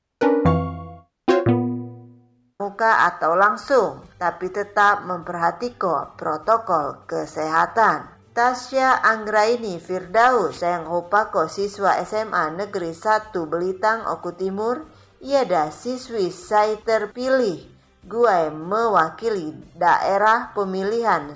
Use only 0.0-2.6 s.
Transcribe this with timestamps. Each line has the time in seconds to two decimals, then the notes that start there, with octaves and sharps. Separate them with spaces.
0.21 C#4 D4 A#4 B4
0.45 F2 E3 F5 C#6
1.28 C4 F4 F#4 C5 C#5
1.46 A#2 B3